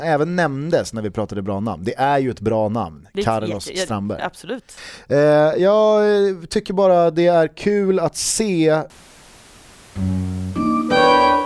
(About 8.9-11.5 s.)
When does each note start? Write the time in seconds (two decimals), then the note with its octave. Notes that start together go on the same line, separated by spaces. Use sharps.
9.96 F#2
10.56 A#3 D4 D#4 D6
10.90 E2 D4 A#4 B4 C#5 D5 G5